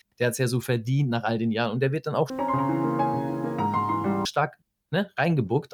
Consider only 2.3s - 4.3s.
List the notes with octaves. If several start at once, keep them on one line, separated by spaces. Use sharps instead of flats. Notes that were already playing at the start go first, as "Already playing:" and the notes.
Already playing: C4
C#4 A#5
C#3 C6
A#5
E3
A#3
C#4 G#5
C#3
E3
A#3
G#2 A#5
G#2 C6
E3 C6
G3